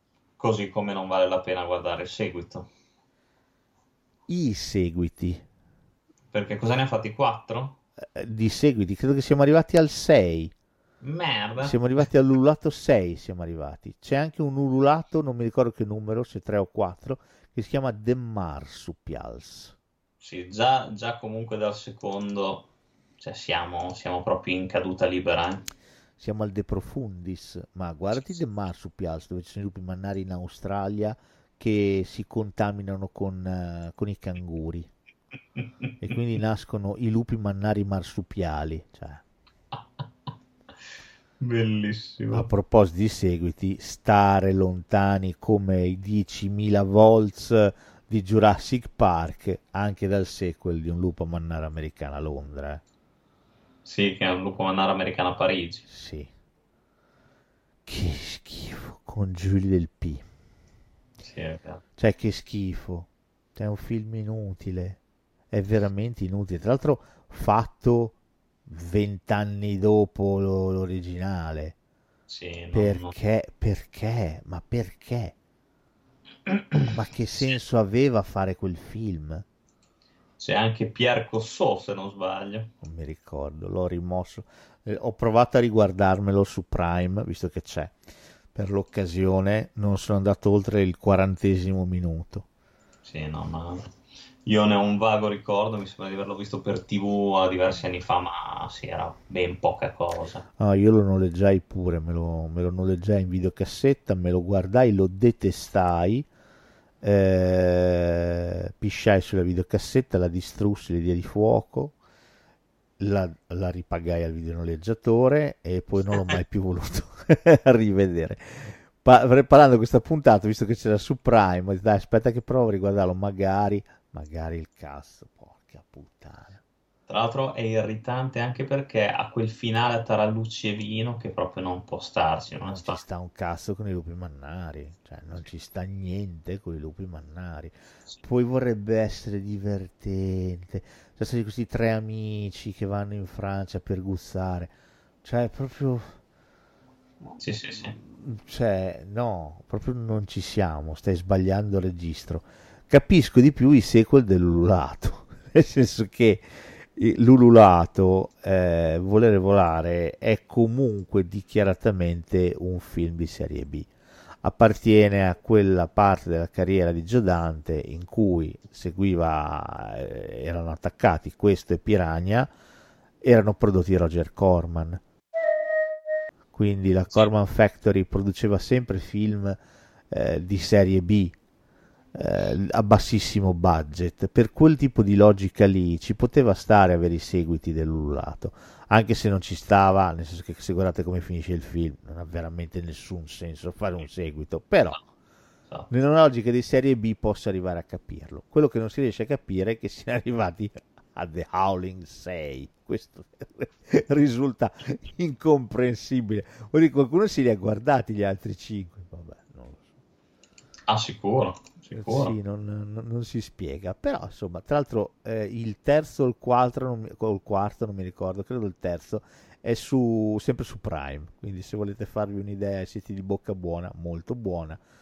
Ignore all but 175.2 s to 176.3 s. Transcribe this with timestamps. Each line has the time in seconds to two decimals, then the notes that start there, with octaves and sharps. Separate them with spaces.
175.34 E5
175.43 D#5
175.59 E5
175.64 D#5
176.06 D#5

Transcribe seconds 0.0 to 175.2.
Così come non vale la pena guardare il seguito. I seguiti. Perché cosa ne ha fatti? Quattro? eh, di seguiti, credo che siamo arrivati al 6. Merda. Siamo arrivati all'ululato 6, siamo arrivati. C'è anche un ululato, non mi ricordo che numero, se 3 o 4, che si chiama The Marsupials. Sì, già, già comunque dal secondo cioè siamo, siamo proprio in caduta libera. Eh? Siamo al De Profundis, ma guardati The Marsupials, dove ci sono i lupi mannari in Australia che si contaminano con, uh, con i canguri. e quindi nascono i lupi mannari marsupiali. Cioè. Bellissimo. A proposito di seguiti, stare lontani come i 10.000 volts di Jurassic Park, anche dal sequel di Un lupo mannaro americano a Londra. Eh. Sì, che è un lupo mannaro americano a Parigi. Sì. Che schifo, con Giulio del P. Sì, è vero. Cioè, che schifo. È un film inutile. È veramente inutile. Tra l'altro, fatto vent'anni dopo l'originale. Sì, perché? No. Perché? Ma perché? Ma che senso aveva fare quel film? C'è anche Pierre Cossò, se non sbaglio. Non mi ricordo, l'ho rimosso. Eh, ho provato a riguardarmelo su Prime, visto che c'è. Per l'occasione non sono andato oltre il quarantesimo minuto. Sì, no, ma io ne ho un vago ricordo, mi sembra di averlo visto per tv diversi anni fa, ma sì, era ben poca cosa. Ah, io lo noleggiai pure, me lo, me lo noleggiai in videocassetta, me lo guardai, lo detestai, eh, pisciai sulla videocassetta, la distrussi, le diedi di fuoco, la, la, ripagai al videonoleggiatore e poi non l'ho mai più voluto rivedere. Pa- di questa puntata, visto che c'era su Prime, dai, aspetta che provo a riguardarlo, magari Magari il cast, porca puttana. Tra l'altro è irritante anche perché ha quel finale a tarallucci e vino che proprio non può starci. Non, non sta... ci sta un cazzo con i lupi mannari, cioè non ci sta niente con i lupi mannari. Sì. Poi vorrebbe essere divertente. Cioè, sono questi tre amici che vanno in Francia per guzzare. Cioè, proprio... Sì, sì, sì. Cioè, no, proprio non ci siamo, stai sbagliando il registro capisco di più i sequel dell'ululato, nel senso che l'ululato, eh, Volere volare, è comunque dichiaratamente un film di serie B. Appartiene a quella parte della carriera di Giodante in cui seguiva, eh, erano attaccati questo e Piranha, erano prodotti Roger Corman.